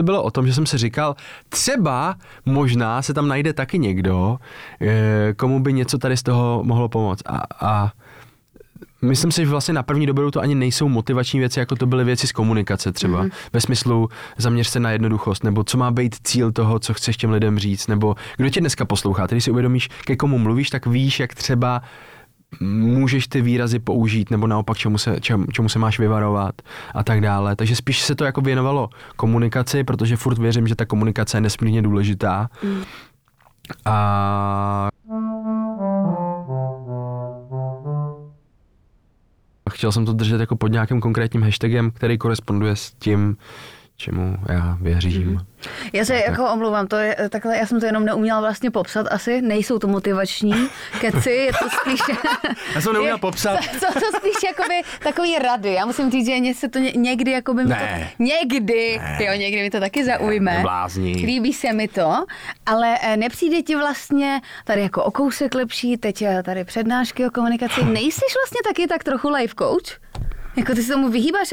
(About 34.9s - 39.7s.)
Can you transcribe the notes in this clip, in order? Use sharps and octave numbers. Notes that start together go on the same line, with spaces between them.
A3
A3
G3
E3
F3
C3
B2
C3
D3